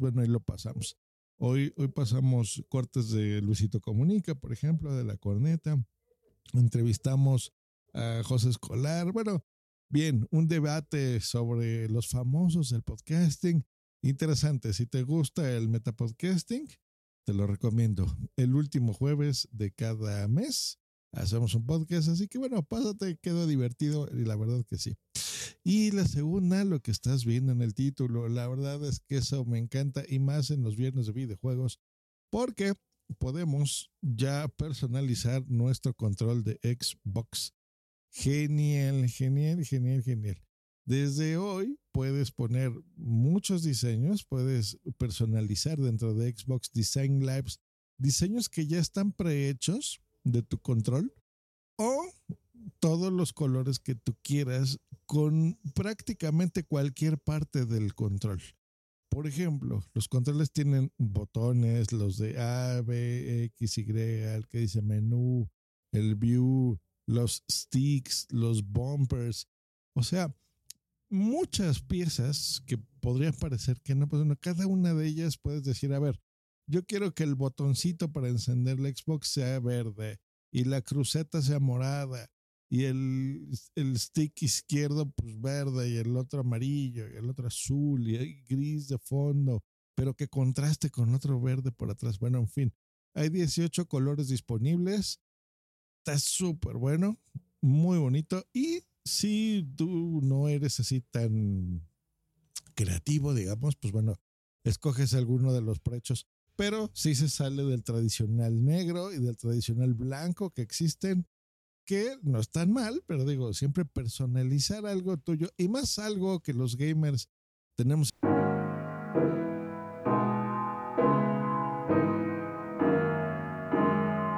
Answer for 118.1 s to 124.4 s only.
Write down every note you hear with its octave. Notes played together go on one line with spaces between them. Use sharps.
G#2 D#3 A#3 C#4 F#4
E3 B3 E4
B2 G#3 D#4 F#4
C#3 G#3 B3 E4
G#2 E3 B3 D#4
F#2 D#3 A#3
F#2 D#3 G#3